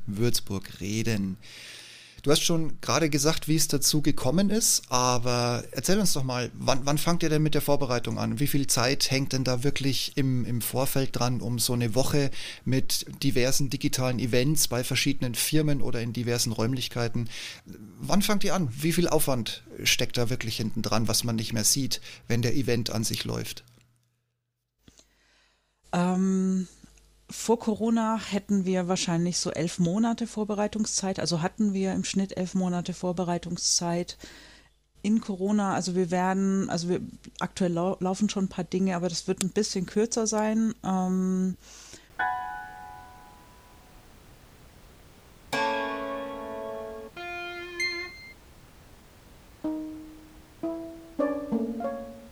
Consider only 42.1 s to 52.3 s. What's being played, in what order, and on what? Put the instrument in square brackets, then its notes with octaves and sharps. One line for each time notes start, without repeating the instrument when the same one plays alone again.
[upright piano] F#5 G#5 B5 F#6 G#6 A6
[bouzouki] A3 A#3 C#4 B4
[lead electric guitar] F4
[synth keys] C7
[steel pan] D#4
E4
C#4 D4 B4 C#5 D5
A3 A#3 C#4
C#5 F5